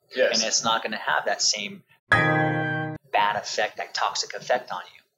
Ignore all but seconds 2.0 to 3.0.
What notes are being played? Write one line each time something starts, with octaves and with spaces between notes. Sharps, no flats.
F2 B2 D#3 D#5 G5 G#6 B6